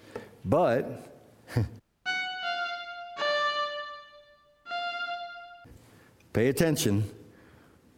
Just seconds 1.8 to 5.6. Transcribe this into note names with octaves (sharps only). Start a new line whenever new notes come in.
F#5
F5
D5
F5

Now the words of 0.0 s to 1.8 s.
But